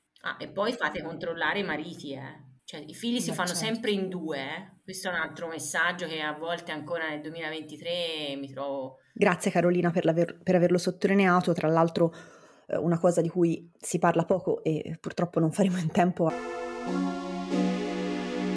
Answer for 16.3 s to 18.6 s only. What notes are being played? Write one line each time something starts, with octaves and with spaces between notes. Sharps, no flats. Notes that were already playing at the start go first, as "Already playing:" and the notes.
Already playing: B3 F4 A4
F#3 C#4 F4
F#3 B3 D4 F4 G#4